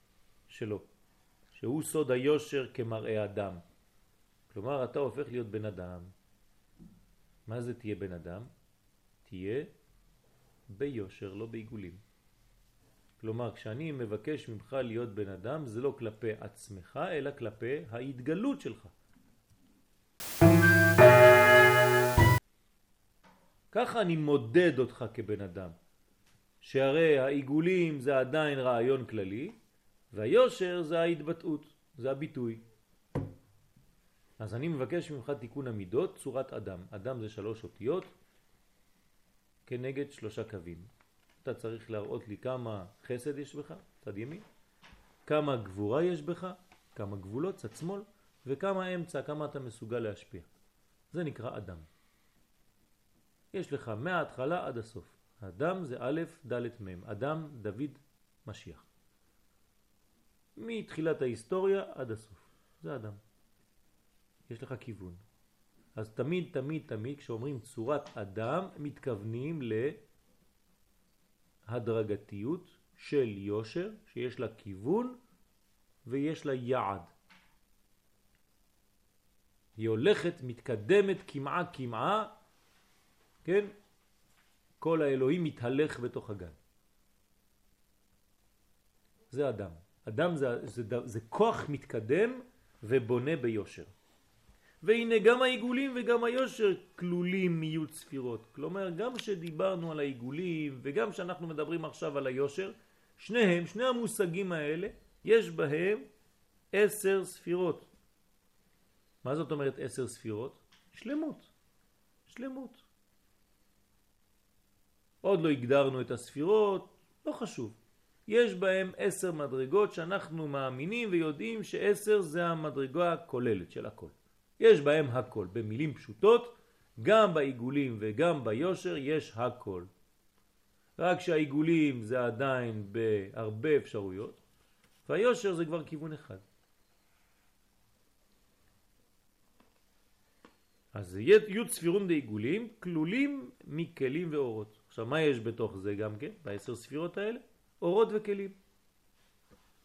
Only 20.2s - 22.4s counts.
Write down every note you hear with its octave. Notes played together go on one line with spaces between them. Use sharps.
G#2 E3 F3
G6
B2 G#4 D#5
E2 G#2 B2 B5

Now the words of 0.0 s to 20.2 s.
שלו, שהוא סוד היושר כמראה אדם. כלומר, אתה הופך להיות בן אדם. מה זה תהיה בן אדם? תהיה ביושר, לא בעיגולים. כלומר, כשאני מבקש ממך להיות בן אדם, זה לא כלפי עצמך, אלא כלפי ההתגלות שלך.